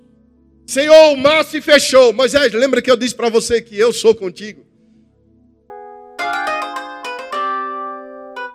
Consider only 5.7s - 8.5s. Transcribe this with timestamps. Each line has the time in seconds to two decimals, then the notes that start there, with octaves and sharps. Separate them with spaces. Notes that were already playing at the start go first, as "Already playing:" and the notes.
Already playing: B3 G#4
6.19 D4 F4 G#4 F5
6.33 G5
6.47 D#5
6.62 C5
6.76 C5
7.05 B4
7.19 C5
7.32 C4 G4 D5
8.36 B4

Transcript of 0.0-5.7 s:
Senhor, o mar se fechou. Moisés, lembra que eu disse para você que eu sou contigo?